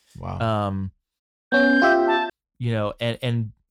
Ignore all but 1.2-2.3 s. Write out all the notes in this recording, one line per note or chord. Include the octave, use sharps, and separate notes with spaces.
B3 C#4 G6
F4 G4 E5
A5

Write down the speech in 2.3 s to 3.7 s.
you know, and and